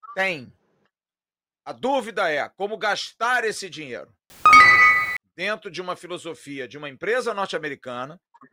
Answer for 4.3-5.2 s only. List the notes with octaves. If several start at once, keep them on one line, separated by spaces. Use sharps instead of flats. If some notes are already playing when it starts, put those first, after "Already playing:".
D#6
C#7
B6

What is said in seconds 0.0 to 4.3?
tem. A dúvida é como gastar esse dinheiro